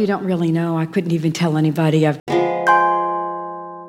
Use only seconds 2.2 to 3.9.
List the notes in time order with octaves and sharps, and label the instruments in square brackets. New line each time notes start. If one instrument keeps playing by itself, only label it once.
[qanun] F3 G#3 B3
[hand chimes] G#5 C6 G6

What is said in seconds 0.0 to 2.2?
you don't really know. I couldn't even tell anybody. I've